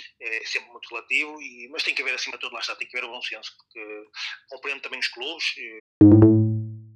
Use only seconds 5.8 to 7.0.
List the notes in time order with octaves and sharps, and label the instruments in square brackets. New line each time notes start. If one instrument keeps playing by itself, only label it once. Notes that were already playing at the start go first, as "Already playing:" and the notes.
[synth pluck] G#2
A2
A2